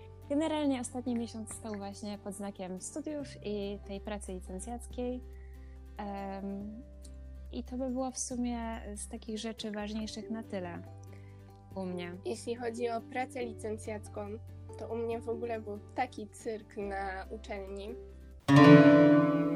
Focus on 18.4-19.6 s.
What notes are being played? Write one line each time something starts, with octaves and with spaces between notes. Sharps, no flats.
C#3
D3
E3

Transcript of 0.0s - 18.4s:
generalnie ostatni miesiąc stał właśnie pod znakiem studiów i tej pracy licencjackiej. I to by było w sumie z takich rzeczy ważniejszych na tyle u mnie. Jeśli chodzi o pracę licencjacką, to u mnie w ogóle był taki cyrk na uczelni.